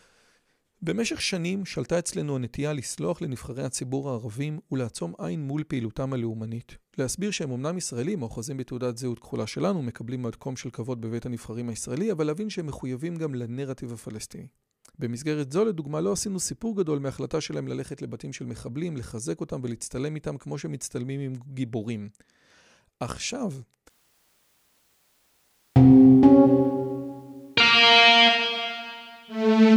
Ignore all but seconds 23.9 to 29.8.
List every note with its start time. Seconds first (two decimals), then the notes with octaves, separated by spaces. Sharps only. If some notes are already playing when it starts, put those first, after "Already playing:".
25.76 C3
26.23 C#4
27.58 A#4 F5
29.28 A3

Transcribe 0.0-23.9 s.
במשך שנים שלטה אצלנו הנטייה לסלוח לנבחרי הציבור הערבים ולעצום עין מול פעילותם הלאומנית. להסביר שהם אמנם ישראלים, אוחזים בתעודת זהות כחולה שלנו, מקבלים מקום של כבוד בבית הנבחרים הישראלי, אבל להבין שהם מחויבים גם לנרטיב הפלסטיני. במסגרת זו, לדוגמה, לא עשינו סיפור גדול מההחלטה שלהם ללכת לבתים של מחבלים, לחזק אותם ולהצטלם איתם כמו שמצטלמים עם גיבורים. עכשיו,